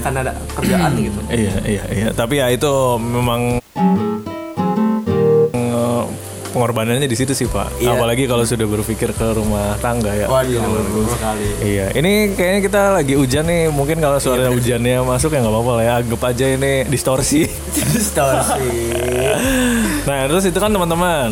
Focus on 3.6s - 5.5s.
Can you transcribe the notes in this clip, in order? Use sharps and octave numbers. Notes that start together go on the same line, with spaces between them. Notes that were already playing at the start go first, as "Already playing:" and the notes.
F#3 G3 A#3 C#4 E5 A5
A2 G#4 A4
E4 D#5
E3 F#3 C4 G#4
G3 A3 C4
A#2 D#3 F3 G3 A#3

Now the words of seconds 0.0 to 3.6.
karena ada kerjaan gitu. Iya iya iya. Tapi ya itu memang